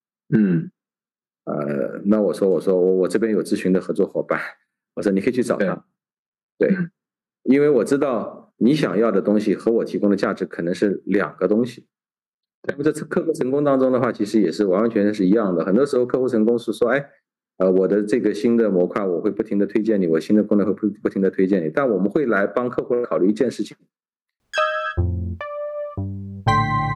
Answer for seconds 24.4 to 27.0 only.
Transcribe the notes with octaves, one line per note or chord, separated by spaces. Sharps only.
D#5 E6 G6 G#6
F2 A2
D5
G2
A#1 A2 D3 G5 C6 B6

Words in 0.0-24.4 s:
嗯，呃，那我说，我说我我这边有咨询的合作伙伴，我说你可以去找他。对，因为我知道你想要的东西和我提供的价值可能是两个东西。那么在客户成功当中的话，其实也是完完全全是一样的。很多时候客户成功是说，哎。呃，我的这个新的模块，我会不停的推荐你，我新的功能会不不停的推荐你，但我们会来帮客户考虑一件事情，